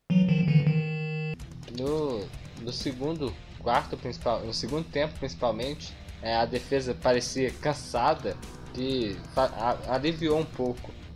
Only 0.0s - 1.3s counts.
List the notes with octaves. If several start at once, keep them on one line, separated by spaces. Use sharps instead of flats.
E3 F#3
D#3 F3
D3 E3
D#3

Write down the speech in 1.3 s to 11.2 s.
No, no segundo quarto principal, no segundo tempo principalmente, é, a defesa parecia cansada a- aliviou um pouco